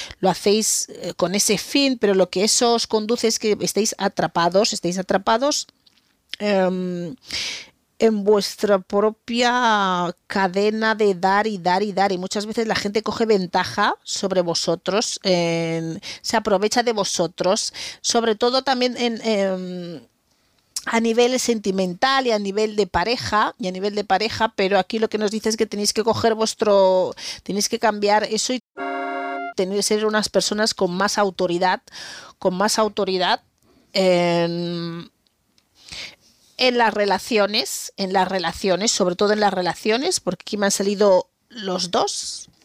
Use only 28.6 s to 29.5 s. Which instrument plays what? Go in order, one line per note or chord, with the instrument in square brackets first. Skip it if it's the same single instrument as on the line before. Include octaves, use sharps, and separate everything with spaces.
[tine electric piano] C#4 G4 [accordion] D#4 C#5 [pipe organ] F5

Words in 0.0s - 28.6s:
lo hacéis eh, con ese fin, pero lo que eso os conduce es que estéis atrapados, estéis atrapados em, en vuestra propia cadena de dar y dar y dar. Y muchas veces la gente coge ventaja sobre vosotros, se aprovecha de vosotros, sobre todo también en em, a nivel sentimental y a nivel de pareja y a nivel de pareja, pero aquí lo que nos dice es que tenéis que coger vuestro, tenéis que cambiar eso y